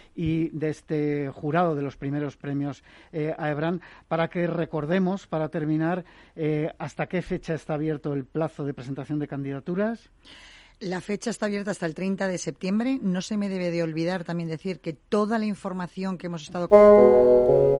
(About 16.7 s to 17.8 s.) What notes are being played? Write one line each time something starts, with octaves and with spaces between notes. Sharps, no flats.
G#3
B2
C#3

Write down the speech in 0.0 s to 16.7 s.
y de este jurado de los primeros premios eh, AEBRAN para que recordemos, para terminar, hasta qué fecha está abierto el plazo de presentación de candidaturas. La fecha está abierta hasta el 30 de septiembre. No se me debe de olvidar también decir que toda la información que hemos estado